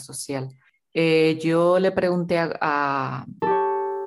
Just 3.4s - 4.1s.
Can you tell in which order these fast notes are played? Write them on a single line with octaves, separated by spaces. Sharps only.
A4 G4 C#5